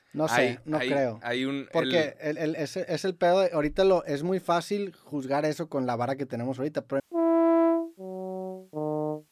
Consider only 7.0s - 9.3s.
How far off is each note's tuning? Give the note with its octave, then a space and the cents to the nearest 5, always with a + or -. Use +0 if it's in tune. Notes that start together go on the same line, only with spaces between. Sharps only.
E4 +10
F#3 +20
D#3 -35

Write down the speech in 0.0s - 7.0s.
No sé, Hay- no hay- creo. Hay un... Porque el- el, el- ese- es el pedo. de- ahorita lo, es muy fácil juzgar eso con la vara que tenemos ahorita, pero